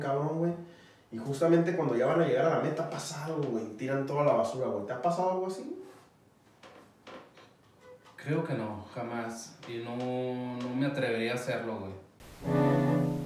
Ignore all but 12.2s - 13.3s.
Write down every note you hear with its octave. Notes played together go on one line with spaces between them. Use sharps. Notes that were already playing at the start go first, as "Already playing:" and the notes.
C#3 E3 B3 D4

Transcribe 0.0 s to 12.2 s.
cabrón, güey. Y justamente cuando ya van a llegar a la meta pasa algo, güey. Tiran toda la basura, güey. ¿Te ha pasado algo así? Creo que no, jamás. Y no, no me atrevería a hacerlo, güey.